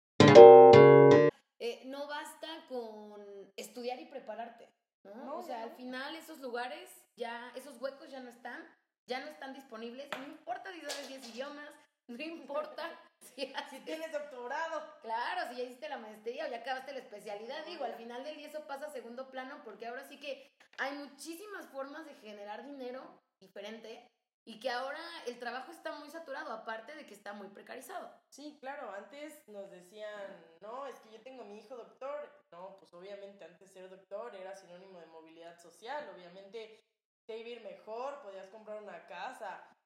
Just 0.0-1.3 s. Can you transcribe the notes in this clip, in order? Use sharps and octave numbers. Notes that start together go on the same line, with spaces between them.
D3
C#3
C3 F#4 A#4 D5
C#3
D3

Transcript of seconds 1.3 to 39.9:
eh, no basta con estudiar y prepararte. ¿No? o sea, al final esos lugares, ya, esos huecos ya no están, ya no están disponibles. No importa si sabes 10 idiomas, no importa si, si tienes doctorado. Claro, si ya hiciste la maestría o ya acabaste la especialidad, digo, al final del día eso pasa a segundo plano porque ahora sí que hay muchísimas formas de generar dinero diferente y que ahora el trabajo está muy saturado, aparte de que está muy precarizado. Sí, claro, antes nos decían, no, es que yo tengo a mi hijo doctor. Pues obviamente antes ser doctor era sinónimo de movilidad social, obviamente te iba a ir mejor, podías comprar una casa.